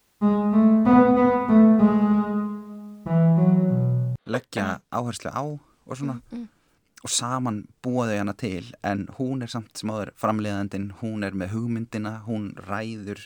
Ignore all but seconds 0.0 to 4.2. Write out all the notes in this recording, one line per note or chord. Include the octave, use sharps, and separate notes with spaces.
G#3
A3
B3
B3
A3
G#3
E3
F#3
B2